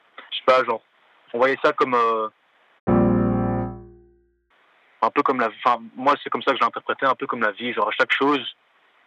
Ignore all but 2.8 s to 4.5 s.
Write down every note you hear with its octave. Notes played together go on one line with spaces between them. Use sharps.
A#1 A#2 G3 C4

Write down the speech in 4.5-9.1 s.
un peu comme la enfin, moi, c'est comme ça que je l'ai interprété, un peu comme la vie. Genre, à chaque chose